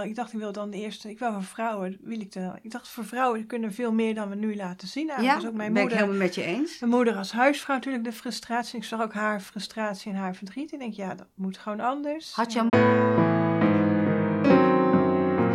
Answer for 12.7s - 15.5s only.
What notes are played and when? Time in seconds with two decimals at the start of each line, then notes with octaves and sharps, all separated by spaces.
12.73 A2 B3
13.18 E3
13.61 G#2
14.06 D#3
14.44 C#4
14.50 F#3 C4
14.93 F#2
15.38 A#2